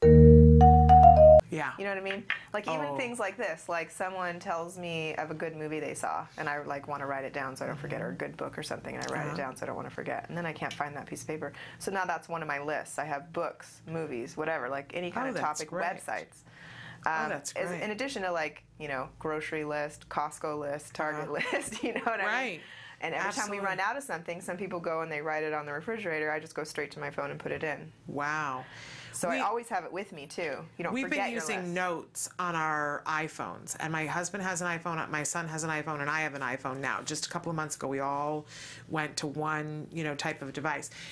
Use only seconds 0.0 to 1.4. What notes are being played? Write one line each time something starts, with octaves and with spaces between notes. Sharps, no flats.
D#2 D#3 A#3 A#4
F#5
F#5
F5
D#5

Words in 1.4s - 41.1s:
Yeah. You know what I mean? Like even Oh. things like this, like someone tells me of a good movie they saw, and I like want to write it down so I don't forget, or a good book or something, and I write Uh-huh. it down so I don't want to forget, and then I can't find that piece of paper. So now that's one of my lists. I have books, movies, whatever, like any kind Oh, of topic, great. websites. Oh, that's great. as- in addition to like you know grocery list, Costco list, Target list. You know what I mean? Uh-huh. Right. And every time we run out of something, some people go and they write it on the refrigerator. I just go straight to my phone and put it in. Wow. So We- I always have it with me too. You don't We've been using notes on our iPhones, and my husband has an iPhone, my son has an iPhone, and I have an iPhone now. Just a couple of months ago, we all went to one, you know, type of device,